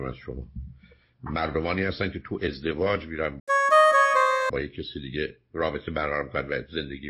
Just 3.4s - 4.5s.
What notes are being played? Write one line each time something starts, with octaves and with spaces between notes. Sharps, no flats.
C#5
D#5
C#5
C5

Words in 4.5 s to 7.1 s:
با یک کسی دیگه رابطه برقرار می‌کنن و زندگی